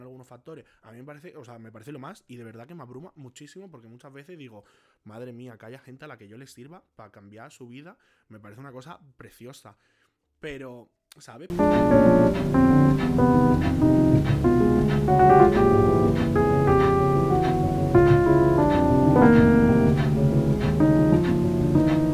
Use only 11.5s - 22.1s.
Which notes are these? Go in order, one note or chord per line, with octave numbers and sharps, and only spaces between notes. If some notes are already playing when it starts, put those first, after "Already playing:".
Already playing: F3
G#3 D4
B1
A#2 C#4
F3
G3
G1
F2 C4
D3
G3
E2
C3 B3
D#3
F2
F2
C3 D#4
F3
C#2
C#2
B2 F4
G#3
D2
D2
C#3 F#4
F#4
F#3
G4
G#3 F4
A#1 G4
G#2
E3
F#1
F#1
F2 G#4
C#3
F2 G4
F2
C#3
E3
E3 F#4
G1
F#2
C#3
C#2 F4
C#2
C#3 E4
E3
G3 D4
F2
C3
D#3
B3
F1 A#3
F1
E2
C3
D2
D2
C#3
E3
G#3
D#2
C#3 D#4
F3
F3
F#1
F#2
D3
E3 D#4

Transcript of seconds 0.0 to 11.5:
algunos factores. A mí me parece, o sea, me parece lo más y de verdad que me abruma muchísimo porque muchas veces digo, madre mía, que haya gente a la que yo le sirva para cambiar su vida, me parece una cosa preciosa. Pero ¿sabes?